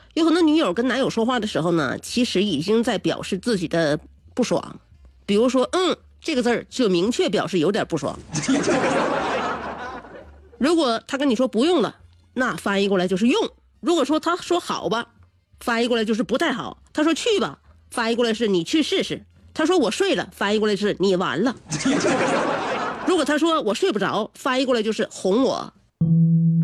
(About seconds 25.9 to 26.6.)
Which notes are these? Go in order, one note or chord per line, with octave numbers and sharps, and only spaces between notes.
E3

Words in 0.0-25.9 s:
有很多女友跟男友说话的时候呢，其实已经在表示自己的不爽。比如说，嗯，这个字儿就明确表示有点不爽。如果他跟你说不用了，那翻译过来就是用；如果说他说好吧，翻译过来就是不太好。他说去吧，翻译过来是你去试试。他说我睡了，翻译过来是你完了。如果他说我睡不着，翻译过来就是哄我。